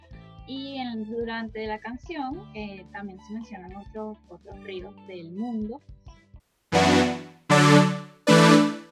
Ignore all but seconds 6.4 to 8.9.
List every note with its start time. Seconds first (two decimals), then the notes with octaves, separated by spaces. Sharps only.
6.72 F#2 E3 B3 D4 F#4
7.49 D3 F#3 D4 A4 D5
8.27 E3 A3 D4 B4 D5